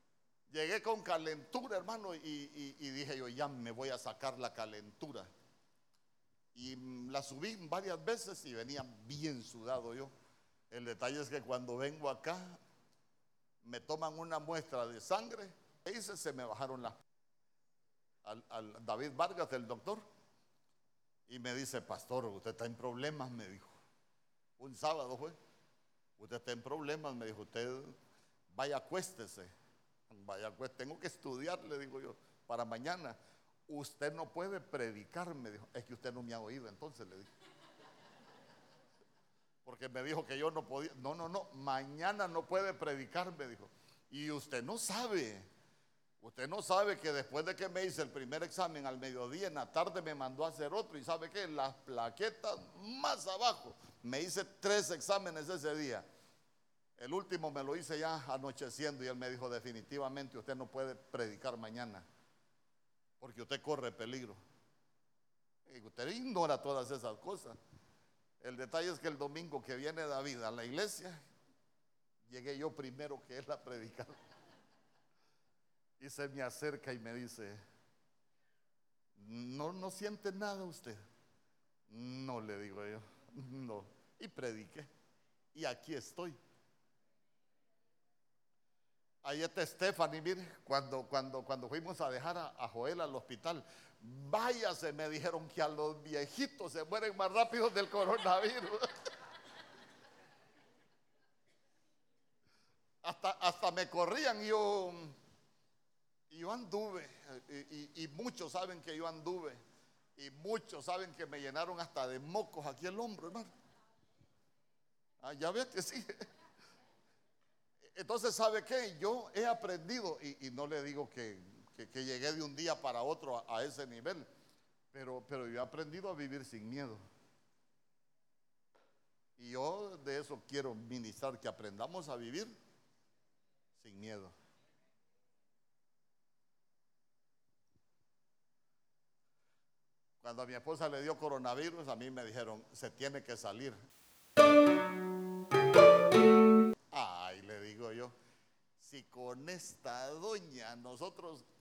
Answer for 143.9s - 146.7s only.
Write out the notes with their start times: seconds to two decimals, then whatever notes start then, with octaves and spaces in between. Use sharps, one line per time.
144.37 D4 D5
144.67 F#3
145.51 C#3 G4
145.74 F3 A#4 D5
146.12 A3 F#4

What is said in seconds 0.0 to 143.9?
Llegué con calentura, hermano, y, dije yo, ya me voy a sacar la calentura. Y la subí varias veces y venía bien sudado yo. El detalle es que cuando vengo acá, me toman una muestra de sangre, y se me bajaron las... Al, David Vargas, el doctor, y me dice, pastor, usted está en problemas, me dijo. Un sábado fue. Usted está en problemas, me dijo, usted vaya acuéstese. Vaya, pues tengo que estudiar, le digo yo, para mañana. Usted no puede predicar, me dijo. Es que usted no me ha oído, entonces le dije. Porque me dijo que yo no podía. No, no, no, mañana no puede predicar, me dijo. Y usted no sabe. Usted no sabe que después de que me hice el primer examen al mediodía, en la tarde me mandó a hacer otro. Y sabe que las plaquetas más abajo. Me hice tres exámenes ese día. El último me lo hice ya anocheciendo y él me dijo definitivamente usted no puede predicar mañana porque usted corre peligro. Y usted ignora todas esas cosas. El detalle es que el domingo que viene David a la iglesia, llegué yo primero que él a predicar. Y se me acerca y me dice, no, no siente nada usted. No le digo yo, no. Y prediqué. Y aquí estoy. Ahí está Stephanie, mire, cuando, cuando, cuando fuimos a dejar a, Joel al hospital, váyase, me dijeron que a los viejitos se mueren más rápido del coronavirus. hasta, hasta me corrían y yo y yo anduve, y, muchos saben que yo anduve, y muchos saben que me llenaron hasta de mocos aquí el hombro, hermano. Ah, ya ves que sí. Entonces, ¿sabe qué? Yo he aprendido, y, no le digo que, llegué de un día para otro a, ese nivel, pero, pero yo he aprendido a vivir sin miedo. Y yo de eso quiero ministrar, que aprendamos a vivir sin miedo. Cuando a mi esposa le dio coronavirus, a mí me dijeron, se tiene que salir.